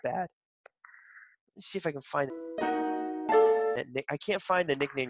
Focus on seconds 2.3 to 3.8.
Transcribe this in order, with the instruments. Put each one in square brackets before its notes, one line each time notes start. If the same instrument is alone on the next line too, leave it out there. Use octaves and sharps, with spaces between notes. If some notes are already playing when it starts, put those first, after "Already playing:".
Already playing: [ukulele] E4 B4
D#4 F#4 A#4 D#5
A4 D5 F5 A5